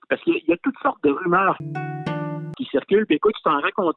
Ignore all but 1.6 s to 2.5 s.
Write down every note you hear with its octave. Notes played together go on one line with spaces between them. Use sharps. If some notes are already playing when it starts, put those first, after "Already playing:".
Already playing: D3 E3
F#4
D#3 F3 D4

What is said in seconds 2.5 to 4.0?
qui circulent. Puis écoute, je t'en raconte